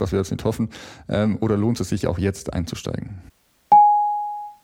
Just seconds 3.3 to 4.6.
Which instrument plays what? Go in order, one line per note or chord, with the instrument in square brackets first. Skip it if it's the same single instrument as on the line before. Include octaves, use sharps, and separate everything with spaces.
[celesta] G#5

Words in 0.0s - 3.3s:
was wir jetzt nicht hoffen, ähm, oder lohnt es sich auch jetzt einzusteigen?